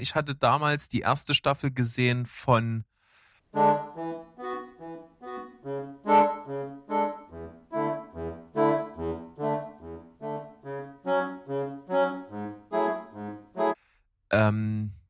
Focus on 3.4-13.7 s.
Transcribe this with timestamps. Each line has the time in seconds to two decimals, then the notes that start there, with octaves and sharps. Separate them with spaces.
3.54 D3 G#3 D4
3.96 E3
4.38 B3 F#4
4.80 E3
5.22 B3 F#4
5.64 C#3
6.05 G#3 D4 A4
6.47 C#3
6.89 G#3 D4 A4
7.30 E2
7.72 D3 A3 E4
8.13 E2
8.55 D3 A3 E4
8.96 E2
9.38 D3 A3
9.80 E2
10.21 D3 A3
10.64 C#3
11.05 F#3 C#4
11.47 C#3
11.89 F#3 C#4
12.30 G#2
12.72 F#3 A3 E4 G#4
13.13 G#2
13.56 F#3 A3 E4 G#4